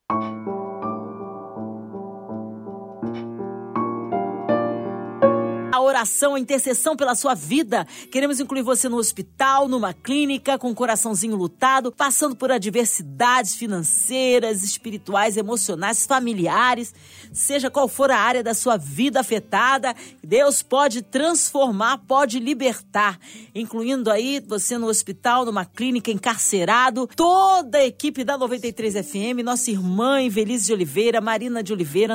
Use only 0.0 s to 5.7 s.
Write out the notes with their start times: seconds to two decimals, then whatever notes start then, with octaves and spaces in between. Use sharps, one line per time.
0.10 A2 C#6
0.46 G3
0.82 A2 D6
1.20 G3
1.56 A2
1.93 G3
2.29 A2
2.66 G3
3.02 A#2
3.39 G3
3.76 A#2 C#6
4.12 G3 F5
4.49 A#2 D5
4.85 G3
5.22 A#2 C#5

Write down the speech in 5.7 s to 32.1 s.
a oração, a intercessão pela sua vida. Queremos incluir você no hospital, numa clínica, com o um coraçãozinho lutado, passando por adversidades financeiras, espirituais, emocionais, familiares, seja qual for a área da sua vida afetada, Deus pode transformar, pode libertar, incluindo aí você no hospital, numa clínica, encarcerado, toda a equipe da 93 FM nossa irmã Invelise de Oliveira, Marina de Oliveira,